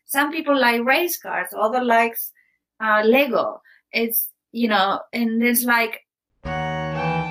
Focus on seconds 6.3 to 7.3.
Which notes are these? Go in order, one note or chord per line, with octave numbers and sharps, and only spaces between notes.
D#2 C#5 F#5 A#5
E3 G5 A5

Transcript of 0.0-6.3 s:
Some people like race cars other likes uh, lego. It's you know and it's like